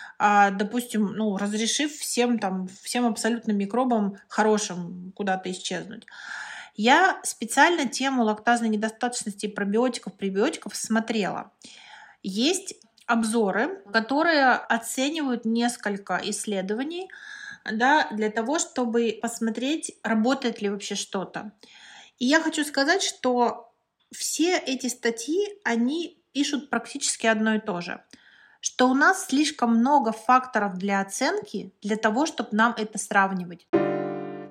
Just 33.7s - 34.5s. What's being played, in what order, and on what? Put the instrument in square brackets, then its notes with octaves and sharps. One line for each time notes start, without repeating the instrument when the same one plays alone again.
[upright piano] D3 G3 D#4 F4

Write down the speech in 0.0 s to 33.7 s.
а, допустим, ну, разрешив всем там, всем абсолютно микробам хорошим куда-то исчезнуть. Я специально тему лактазной недостаточности пробиотиков, пребиотиков смотрела. Есть обзоры, которые оценивают несколько исследований да, для того, чтобы посмотреть, работает ли вообще что-то. И я хочу сказать, что все эти статьи, они пишут практически одно и то же что у нас слишком много факторов для оценки для того, чтобы нам это сравнивать.